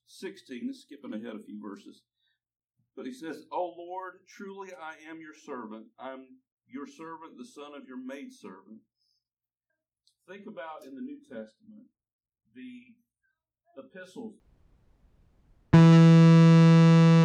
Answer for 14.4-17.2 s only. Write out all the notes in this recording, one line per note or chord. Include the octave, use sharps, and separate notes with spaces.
E3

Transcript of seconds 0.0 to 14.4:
16, skipping ahead a few verses, but he says, O Lord, truly I am your servant. I'm your servant, the son of your maidservant. Think about in the New Testament the epistles